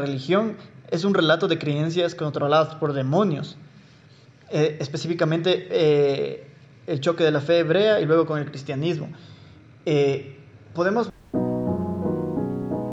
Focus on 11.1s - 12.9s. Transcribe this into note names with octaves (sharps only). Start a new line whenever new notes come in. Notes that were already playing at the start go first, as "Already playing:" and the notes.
B2 F#3 B3 D#4
F#2 F3 G#3
D#3 F#3 A#3 F4 B4
B2 F#3 C#4 G#4
B2 G#3 B3 D#4